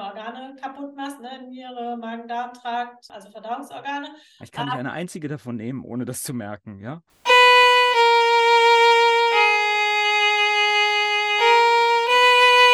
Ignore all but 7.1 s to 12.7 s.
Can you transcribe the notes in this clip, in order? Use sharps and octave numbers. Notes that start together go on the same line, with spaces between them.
B4
A#4
G#4
A#4
B4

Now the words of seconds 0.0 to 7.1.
Organe kaputt machst, ne? Niere, Magen-Darm-Trakt, also Verdauungsorgane. Ich kann nicht eine einzige davon nehmen, ohne das zu merken, ja?